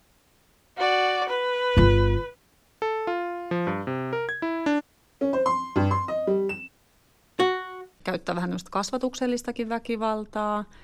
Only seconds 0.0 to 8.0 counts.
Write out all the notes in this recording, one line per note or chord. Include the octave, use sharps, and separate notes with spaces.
F#4 D5
B4
G1 F4
A4
F4
F3
G2
C3
A#4
G#6
E4
D4
C#4
C5
C6
G2
C6
D#5
G3
E7
F#4